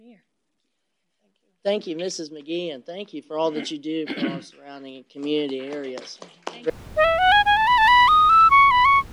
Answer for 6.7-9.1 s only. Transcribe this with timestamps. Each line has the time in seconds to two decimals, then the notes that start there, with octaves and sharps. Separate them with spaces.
6.97 D#5
7.04 E5
7.18 F#5
7.32 G#5
7.46 G#5
7.57 A5
7.67 B5
7.78 A5
7.88 B5
8.08 D#6
8.29 E6
8.50 C#6
8.71 B5
8.85 C#6